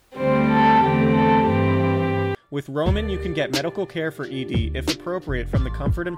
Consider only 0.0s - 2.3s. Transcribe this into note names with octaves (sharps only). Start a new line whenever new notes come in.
D2 D3 G3 C4 C5
A4
E2 D3 A3 C4 G4
A4
G2 E3 C4 G4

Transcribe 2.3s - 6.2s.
With Roman, you can get medical care for ED, if appropriate, from the comfort and